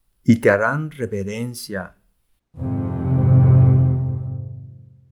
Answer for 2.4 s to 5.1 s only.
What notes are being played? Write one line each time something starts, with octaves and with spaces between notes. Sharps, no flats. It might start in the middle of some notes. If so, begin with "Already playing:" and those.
G#1 F2 C3